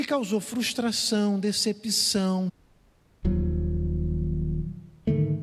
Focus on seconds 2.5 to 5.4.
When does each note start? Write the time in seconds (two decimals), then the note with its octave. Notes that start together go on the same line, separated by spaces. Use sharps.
3.24 D#1 D#2 F3 F#3
5.07 G#2 D3 D#3 A3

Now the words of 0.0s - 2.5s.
causou frustração, decepção,